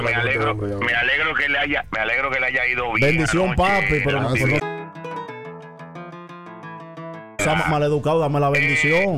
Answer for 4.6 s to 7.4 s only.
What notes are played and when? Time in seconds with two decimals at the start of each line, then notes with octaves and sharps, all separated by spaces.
4.61 E3 G#4
4.78 G2
4.95 E3
5.04 B4
5.11 G2
5.16 A#4
5.28 B2 A4
5.45 E2
5.62 E2
5.79 E2
5.95 F3
6.12 F3
6.29 F3
6.46 A2
6.63 E3
6.80 E3
6.97 E3
7.14 A2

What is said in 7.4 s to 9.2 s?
seas maleducado, dame la bendición.